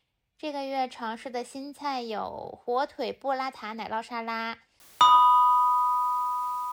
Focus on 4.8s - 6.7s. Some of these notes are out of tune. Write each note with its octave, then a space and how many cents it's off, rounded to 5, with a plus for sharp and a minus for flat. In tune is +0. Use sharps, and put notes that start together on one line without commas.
B5 +0 D#6 -5